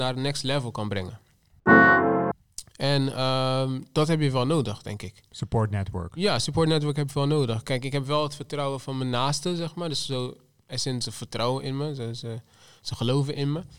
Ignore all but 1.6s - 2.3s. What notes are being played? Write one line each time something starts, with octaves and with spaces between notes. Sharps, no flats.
F#2 C#3 E3 A3 C4 F#4